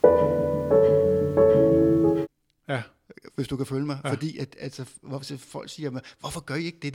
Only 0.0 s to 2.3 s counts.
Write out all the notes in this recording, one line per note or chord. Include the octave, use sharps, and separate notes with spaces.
E2 B4 D5
D3
E2
D3
F#2 A4 C#5
D3
F#2
D3
E2 A4 C#5
C#3 E3
E2
C#3 E3
G#4